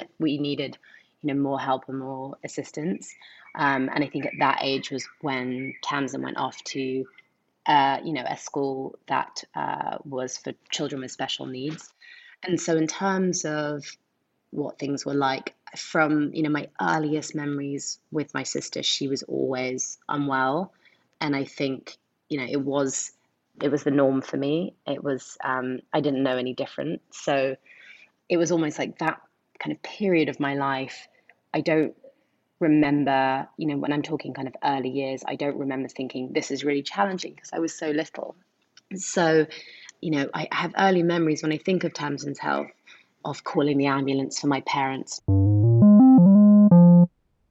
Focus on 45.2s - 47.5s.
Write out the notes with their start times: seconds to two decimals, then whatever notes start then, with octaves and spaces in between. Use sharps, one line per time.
45.28 G2
45.46 G#2
45.63 A#2
45.82 G#3
46.00 C4
46.18 F3
46.26 G3
46.35 G#3
46.71 F3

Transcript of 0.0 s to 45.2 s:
that we needed, you know, more help and more assistance. Um, and I think at that age was when Tamsin went off to, uh, you know, a school that uh, was for children with special needs. And so, in terms of what things were like, from you know my earliest memories with my sister, she was always unwell, and I think you know, it was it was the norm for me. It was um, I didn't know any different. So it was almost like that kind of period of my life. I don't remember, you know, when I'm talking kind of early years, I don't remember thinking this is really challenging because I was so little. So, you know, I have early memories when I think of Tamsin's health of calling the ambulance for my parents